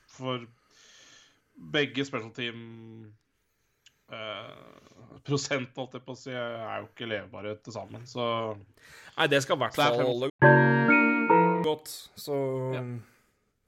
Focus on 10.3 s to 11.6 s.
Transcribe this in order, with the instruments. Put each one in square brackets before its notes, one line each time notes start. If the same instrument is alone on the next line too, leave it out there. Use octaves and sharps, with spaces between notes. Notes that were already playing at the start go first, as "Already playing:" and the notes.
[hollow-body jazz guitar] C#3 [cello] A#3 A#4 [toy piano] E4 F#4 D5 [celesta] G6 G#6
[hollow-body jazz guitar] D4 [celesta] F6 C#7 D#7
[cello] F3 [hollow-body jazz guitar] E4 A4 B4 [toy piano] A#5